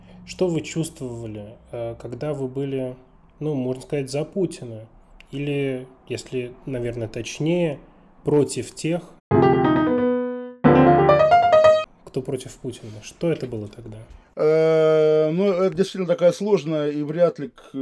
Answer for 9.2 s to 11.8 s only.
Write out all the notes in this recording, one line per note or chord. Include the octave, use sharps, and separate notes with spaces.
D2 C3 F3 G#4
G4
G4
D#4
D#4
B3
B3
D#2 D3 F3 B3
C4
F4
G4
D5
D#5
F5
F5
D#5
D#5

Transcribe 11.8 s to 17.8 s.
кто против Путина? Что это было тогда? Э, ну, это действительно такая сложная и вряд ли